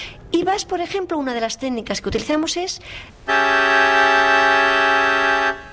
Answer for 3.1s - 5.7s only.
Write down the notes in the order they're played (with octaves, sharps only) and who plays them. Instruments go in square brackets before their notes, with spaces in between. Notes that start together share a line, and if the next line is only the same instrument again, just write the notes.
[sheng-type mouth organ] C#4 G4 G#4 E5 A5 G6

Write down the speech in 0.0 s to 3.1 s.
y vas, por ejemplo, una de las técnicas que utilizamos es